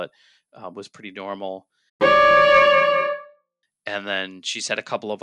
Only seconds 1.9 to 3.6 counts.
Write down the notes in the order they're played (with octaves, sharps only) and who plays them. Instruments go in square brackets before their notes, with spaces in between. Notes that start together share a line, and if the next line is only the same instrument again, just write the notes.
[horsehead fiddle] C#5 D5